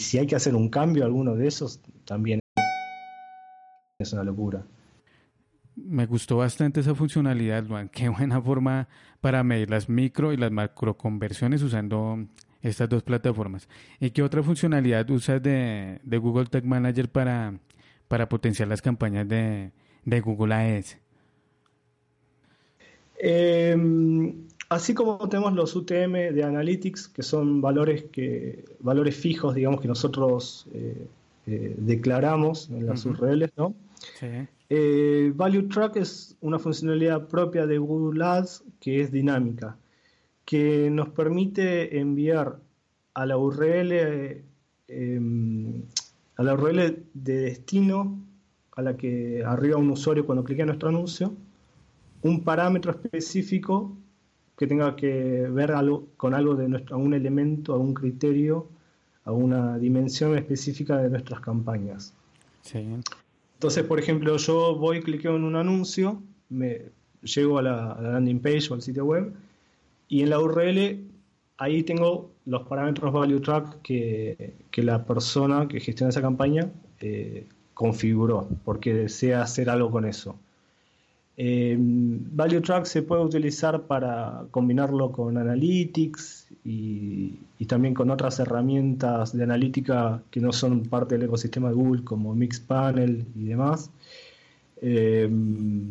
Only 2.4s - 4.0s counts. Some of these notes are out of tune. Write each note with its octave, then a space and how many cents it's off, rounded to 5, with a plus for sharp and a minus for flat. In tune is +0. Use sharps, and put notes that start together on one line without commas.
F#5 +25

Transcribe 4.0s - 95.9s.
es una locura. Me gustó bastante esa funcionalidad, Juan. Qué buena forma para medir las micro y las macro conversiones usando estas dos plataformas. ¿Y qué otra funcionalidad usas de, Google Tag Manager para, para potenciar las campañas de, Google Ads? Em, así como tenemos los UTM de Analytics, que son valores, que, valores fijos, digamos, que nosotros eh, eh, declaramos en las URLs, ¿no? Sí. Eh, Value Track es una funcionalidad propia de Google Ads que es dinámica, que nos permite enviar a la URL, em, a la URL de destino a la que arriba un usuario cuando clique en nuestro anuncio, un parámetro específico que tenga que ver algo, con algo de nuestro, algún elemento, algún criterio, alguna dimensión específica de nuestras campañas. Sí. Entonces, por ejemplo, yo voy, cliqueo en un anuncio, me llego a la, landing page o al sitio web y en la URL ahí tengo los parámetros value track que, la persona que gestiona esa campaña eh, configuró porque desea hacer algo con eso. Eh, value Track se puede utilizar para combinarlo con Analytics y, también con otras herramientas de analítica que no son parte del ecosistema de Google como Mixpanel y demás. Eh,